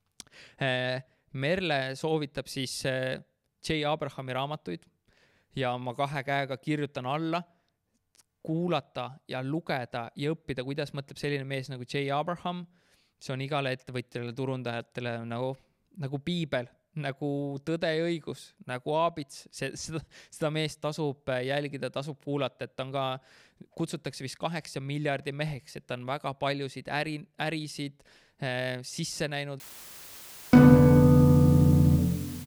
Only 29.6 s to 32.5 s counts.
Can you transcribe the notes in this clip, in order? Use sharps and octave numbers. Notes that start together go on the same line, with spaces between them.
F1 D3 B3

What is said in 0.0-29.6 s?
Äh, Merle soovitab siis äh, J. Abrahami raamatuid ja ma kahe käega kirjutan alla kuulata ja lugeda ja õppida, kuidas mõtleb selline mees nagu J. Abraham see on igale ettevõtjale, turundajatele nagu, nagu piibel, nagu tõde ja õigus, nagu aabits, see, seda, seda meest tasub jälgida, tasub kuulata, et ta on ka, kutsutakse vist kaheksa miljardi meheks, et ta on väga paljusid äri, ärisid äh, sisse näinud,